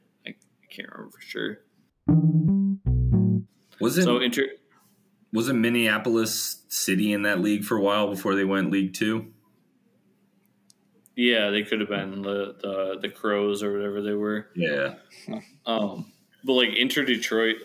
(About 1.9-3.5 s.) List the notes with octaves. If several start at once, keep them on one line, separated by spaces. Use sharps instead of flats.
D#3 E3 D4
G3
B1
A2 F#3